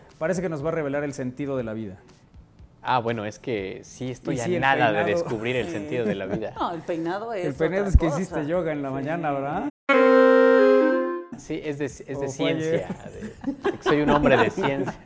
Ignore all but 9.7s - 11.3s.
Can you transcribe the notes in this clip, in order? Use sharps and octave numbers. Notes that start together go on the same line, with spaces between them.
C#4
C4 A#4
G#4
D#4
F4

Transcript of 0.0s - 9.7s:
Parece que nos va a revelar el sentido de la vida. Ah, bueno, es que sí estoy a nada de descubrir el sentido de la vida. No, el peinado es. el peinado otra es que cosa. hiciste yoga en la mañana, ¿verdad?